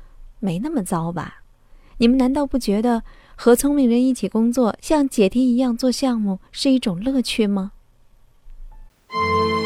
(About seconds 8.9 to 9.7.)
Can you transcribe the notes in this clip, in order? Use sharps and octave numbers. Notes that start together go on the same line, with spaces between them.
F#2 E3 A3 C6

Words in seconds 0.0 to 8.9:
：“没那么糟吧？你们难道不觉得和聪明人一起工作，像解题一样做项目是一种乐趣吗？”